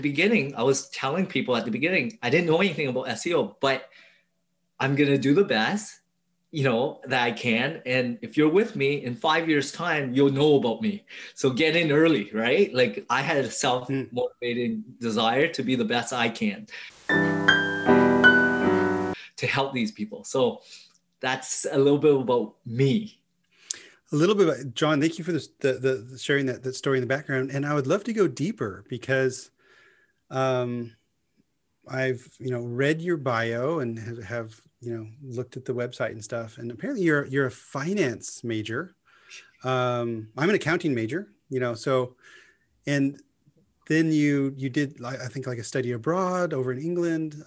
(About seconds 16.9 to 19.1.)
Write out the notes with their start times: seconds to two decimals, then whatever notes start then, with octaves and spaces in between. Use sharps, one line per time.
17.09 G2 E3 G3 A6
17.48 G6
17.86 E2 B2 G3
18.24 F#6
18.61 G2 F#3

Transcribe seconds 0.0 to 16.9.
the beginning, I was telling people at the beginning, I didn't know anything about SEO, but I'm going to do the best. you know that i can and if you're with me in five years time you'll know about me so get in early right like i had a self-motivating mm. desire to be the best i can